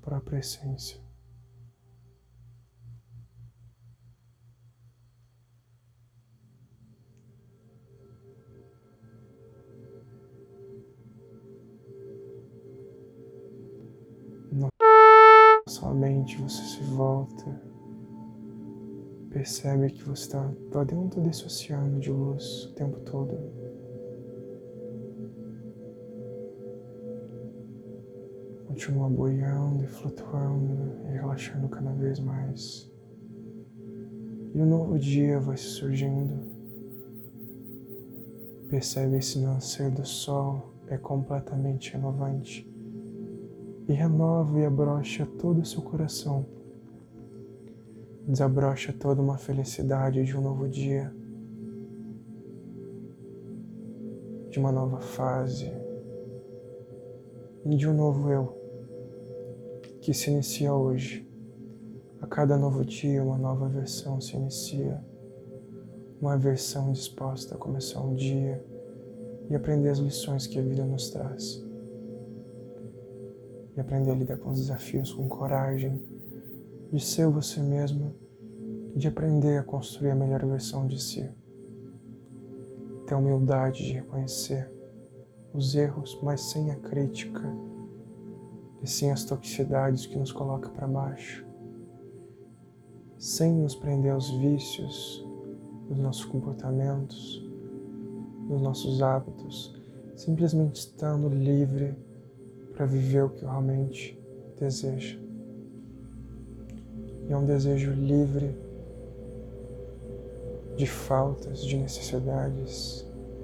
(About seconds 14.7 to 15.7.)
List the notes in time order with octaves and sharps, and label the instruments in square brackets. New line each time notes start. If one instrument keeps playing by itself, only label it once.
[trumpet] A4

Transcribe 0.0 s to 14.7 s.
própria essência. Na